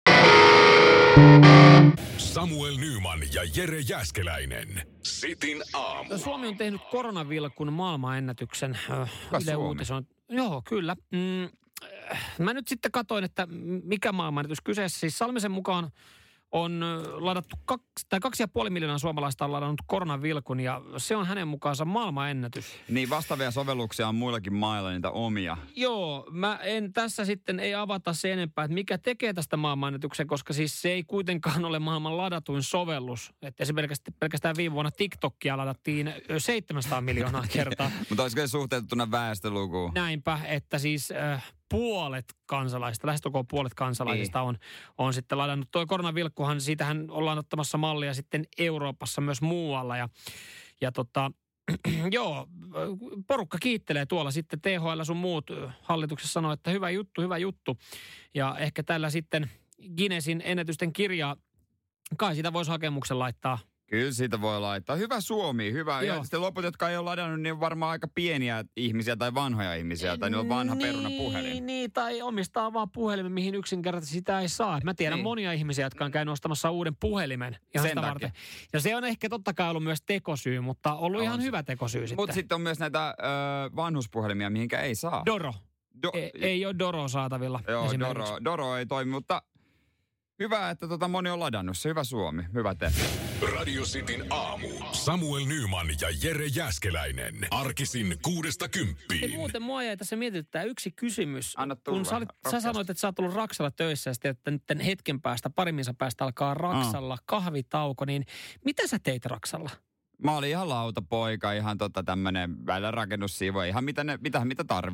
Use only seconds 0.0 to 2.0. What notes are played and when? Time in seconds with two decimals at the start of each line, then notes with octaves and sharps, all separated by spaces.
0.07 D3 F3 B4
0.24 G#4 A#4 B4
1.16 D3
1.44 F3 G4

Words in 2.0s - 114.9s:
Samuel Nyman ja Jere Jäskeläinen. Sitin aamu. Suomi on tehnyt koronavilkun maailmanennätyksen. Yle Suomi? Uutisoi- Joo, kyllä. Mm, äh, mä nyt sitten katoin, että mikä maailmanennätys kyseessä. Siis Salmisen mukaan on ladattu kaksi, tai kaksi ja puoli miljoonaa suomalaista on ladannut koronavilkun ja se on hänen mukaansa maailmanennätys. Niin vastaavia sovelluksia on muillakin mailla niitä omia. Joo, mä en tässä sitten ei avata se enempää, että mikä tekee tästä maailmanennätyksen, koska siis se ei kuitenkaan ole maailman ladatuin sovellus. Että esimerkiksi pelkästään viime vuonna TikTokia ladattiin ö, 700 miljoonaa kertaa. Mutta olisiko se suhteutettuna väestölukuun? Näinpä, että siis äh, puolet kansalaista, lähestulkoon puolet kansalaisista on, on sitten ladannut. Tuo koronavilkkuhan, siitähän ollaan ottamassa mallia sitten Euroopassa myös muualla. Ja, ja tota, joo, porukka kiittelee tuolla sitten THL sun muut hallituksessa sanoo, että hyvä juttu, hyvä juttu. Ja ehkä tällä sitten Guinnessin ennätysten kirjaa, kai sitä voisi hakemuksen laittaa Kyllä siitä voi laittaa. Hyvä Suomi, hyvä. Joo. Ja sitten loput, jotka ei ole ladannut, niin on varmaan aika pieniä ihmisiä tai vanhoja ihmisiä. Tai niillä on vanha niin, peruna puhelin. Niin, tai omistaa vaan puhelimen, mihin yksinkertaisesti sitä ei saa. Mä tiedän Niin. monia ihmisiä, jotka on käynyt ostamassa uuden puhelimen ihan Sen sitä takia. varten. Ja se on ehkä totta kai ollut myös tekosyy, mutta ollut On ihan se. hyvä tekosyy sitten. Mutta sitten on myös näitä ö, vanhuspuhelimia, mihinkä ei saa. Doro. Do- Ei, ei ole Doro saatavilla Joo. Doro, Doro ei toimi, mutta hyvä, että tota moni on ladannut se. Hyvä Suomi, hyvä te. Radio Cityn aamu. Samuel Nyman ja Jere Jäskeläinen. Arkisin kuudesta Ei, kymppiin. muuten mua jäi tässä mietityttää yksi kysymys. Anna tulla, Kun sä, olit, sä sanoit, että sä oot ollut Raksalla töissä ja sitten, että nyt hetken päästä, parimminsa päästä alkaa Raksalla kahvitauko, niin mitä sä teit Raksalla? Mä olin ihan lautapoika, ihan tota tämmönen välillä rakennussiivo, ihan mitä, ne, mitä, mitä tarvii.